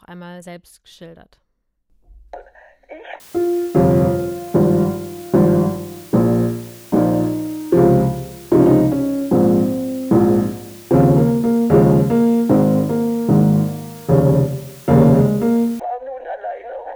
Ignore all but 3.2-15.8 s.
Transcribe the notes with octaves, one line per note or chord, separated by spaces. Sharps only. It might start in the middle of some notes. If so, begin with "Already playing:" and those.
F4
G1 F2 C3 F3 F4
G#1 G2 F3
G#1 G2 F3
A#1 A#2 F3
A#1 A#2 F3 D#4
C#2 C3 F3
C#2 C3 F3 D#4
C#4
D#4
C#4
A#1 G#2 F3 C4
A#1 G#2 F3
D#2 C#3 F3 C4
A#3
A#3
D#2 C#3 F3 G#3
A#3
G#1 G#2 D#3 C4
A#3
G#1 G#2 D#3
F1 D#2 C#3
F1 D#2 C#3 A#3
G#3
A#3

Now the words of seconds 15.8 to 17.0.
war nun alleine auf